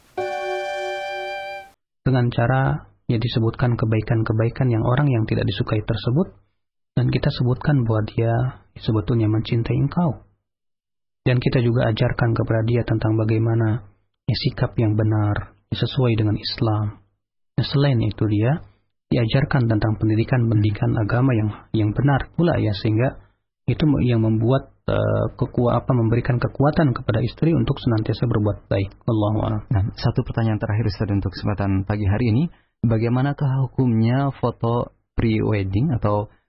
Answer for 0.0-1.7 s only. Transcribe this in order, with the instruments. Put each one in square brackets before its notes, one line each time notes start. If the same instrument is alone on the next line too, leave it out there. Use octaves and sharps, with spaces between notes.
[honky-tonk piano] F#4 [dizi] D5 [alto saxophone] G5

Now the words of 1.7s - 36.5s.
dengan cara ya disebutkan kebaikan-kebaikan yang orang yang tidak disukai tersebut dan kita sebutkan bahwa dia sebetulnya mencintai engkau. Dan kita juga ajarkan kepada dia tentang bagaimana ya, sikap yang benar sesuai dengan Islam. Dan selain itu dia diajarkan tentang pendidikan-pendidikan agama yang yang benar pula ya sehingga itu yang membuat uh, eh, kekuat apa memberikan kekuatan kepada istri untuk senantiasa berbuat baik. Allah Nah, satu pertanyaan terakhir Ustaz untuk kesempatan pagi hari ini, bagaimanakah hukumnya foto pre-wedding atau